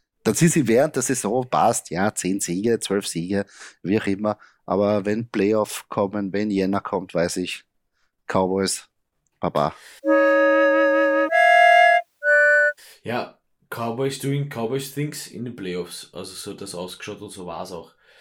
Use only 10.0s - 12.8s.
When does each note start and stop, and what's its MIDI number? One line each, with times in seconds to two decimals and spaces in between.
10.05 11.28 63
10.05 11.28 73
11.30 11.96 76
11.30 11.96 77
11.30 11.96 92
12.23 12.68 74
12.23 12.68 90